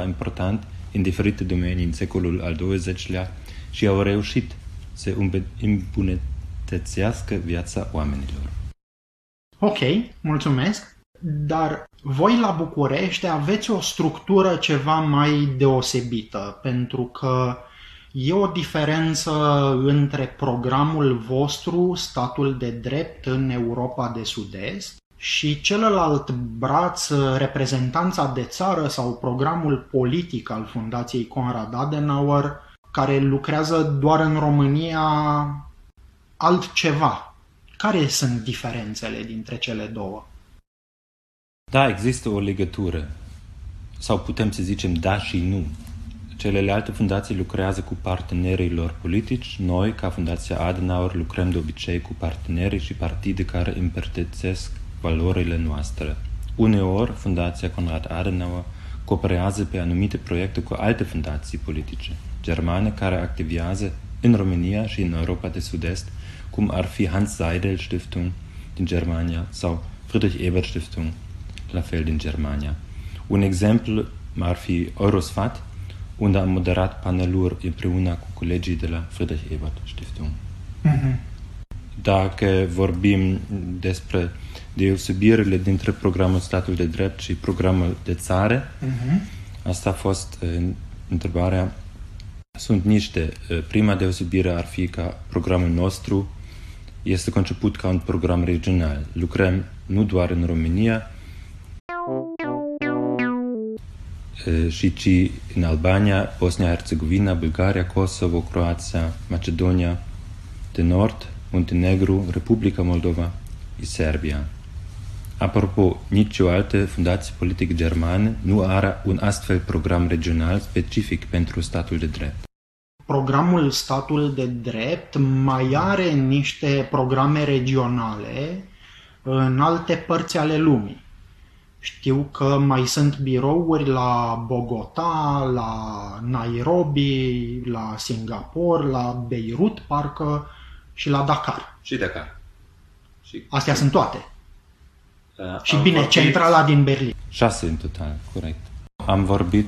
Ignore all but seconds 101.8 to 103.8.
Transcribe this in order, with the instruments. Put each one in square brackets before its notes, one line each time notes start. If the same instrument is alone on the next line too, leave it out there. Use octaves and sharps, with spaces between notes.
[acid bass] F4
[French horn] C3 [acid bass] E4
[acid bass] E4
[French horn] B2 [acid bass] D4
[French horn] B2 [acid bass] D4
[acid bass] B3
A3